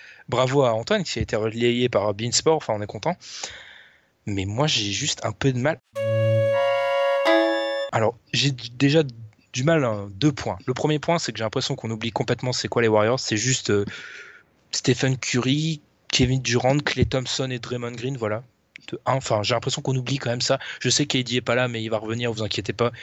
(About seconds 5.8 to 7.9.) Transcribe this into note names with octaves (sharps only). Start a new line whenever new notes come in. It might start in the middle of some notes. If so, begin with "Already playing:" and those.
A2 C#5
F5 A#5 B5
E4 G#4 A6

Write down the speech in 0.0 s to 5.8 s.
bravo à Antoine qui a été relayé par Beansport, enfin on est content. Mais moi j'ai juste un peu de mal.